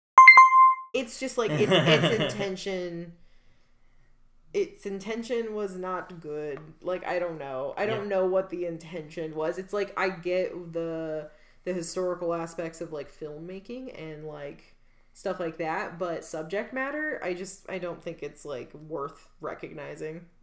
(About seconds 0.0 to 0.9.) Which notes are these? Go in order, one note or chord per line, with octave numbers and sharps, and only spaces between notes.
C6
C7
C6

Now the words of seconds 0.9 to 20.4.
it's just like its, its intention. Its intention was not good. Like I don't know. I don't Yeah. know what the intention was. It's like I get the the historical aspects of like filmmaking and like stuff like that, but subject matter, I just I don't think it's like worth recognizing.